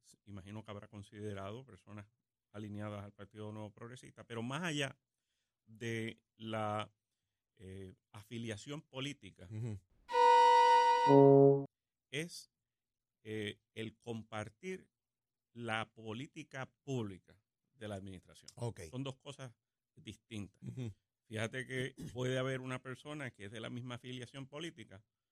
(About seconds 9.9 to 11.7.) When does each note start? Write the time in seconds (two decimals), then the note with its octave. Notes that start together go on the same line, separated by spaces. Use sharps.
10.11 B4 A#5
11.09 C#3